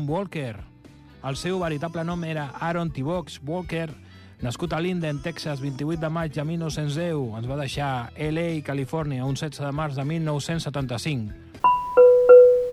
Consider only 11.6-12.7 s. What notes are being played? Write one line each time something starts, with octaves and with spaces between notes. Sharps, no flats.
B5
B4
B4